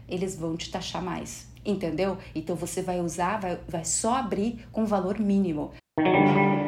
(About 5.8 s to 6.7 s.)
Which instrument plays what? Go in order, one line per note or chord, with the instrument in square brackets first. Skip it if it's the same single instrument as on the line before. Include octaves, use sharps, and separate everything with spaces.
[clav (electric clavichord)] D#3
F#3
[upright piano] D3 [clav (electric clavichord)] G3
[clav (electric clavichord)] G3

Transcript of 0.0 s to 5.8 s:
eles vão te taxar mais. Entendeu? Então você vai usar, vai, vai só abrir com valor mínimo.